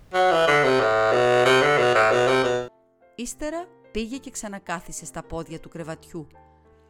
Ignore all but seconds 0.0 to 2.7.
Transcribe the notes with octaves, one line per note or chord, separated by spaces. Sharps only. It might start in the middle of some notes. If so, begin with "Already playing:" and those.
F#3
E3
D3
C3
A2
B2
C3
D3
B2
A2
B2
C3
B2